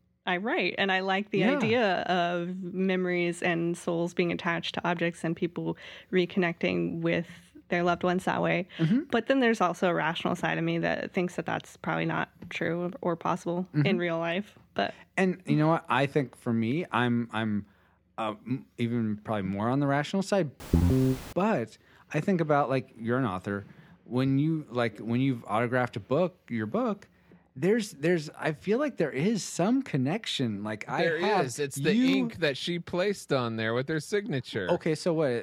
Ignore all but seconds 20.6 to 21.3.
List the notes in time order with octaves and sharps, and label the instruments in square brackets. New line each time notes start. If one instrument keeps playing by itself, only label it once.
[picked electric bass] E2
F2
C3